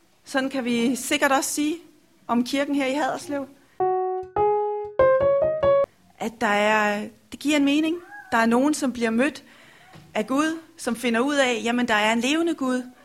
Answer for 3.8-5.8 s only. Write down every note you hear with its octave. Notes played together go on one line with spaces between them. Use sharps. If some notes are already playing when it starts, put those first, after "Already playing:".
Already playing: F#4
G#4
C5
C#5
D#5
C#5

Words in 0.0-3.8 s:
sådan kan vi sikkert også sige om kirken her i Haderslev,